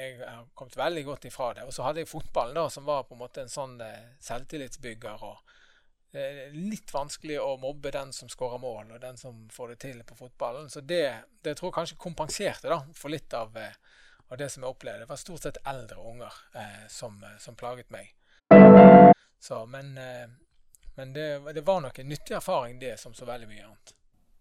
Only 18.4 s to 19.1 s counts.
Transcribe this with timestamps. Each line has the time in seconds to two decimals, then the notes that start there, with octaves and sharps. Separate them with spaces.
18.51 G2 D3 F#3 B3 E5
18.77 F5